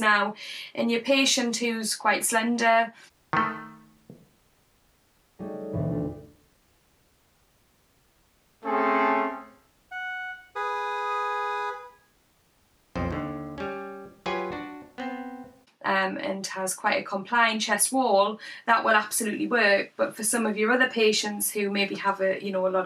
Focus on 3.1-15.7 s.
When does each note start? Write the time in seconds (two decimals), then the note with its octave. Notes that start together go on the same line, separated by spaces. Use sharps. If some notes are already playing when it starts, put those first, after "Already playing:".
3.33 D#3 A3
5.39 G3 A3 C#4 D#4 F#4 G#4
5.72 D2 G2 B2 E3
5.91 A3 D4 F4
8.65 A3 C4 C#4 G#4 A4
9.92 F#5
10.56 G#4 B4 D#6
12.96 B1 F2 C5
13.11 D#2 D3
13.58 G3 C#4
14.26 F#3 F4 G4 B4 G#5
14.52 D4 F#4
14.98 B3 C4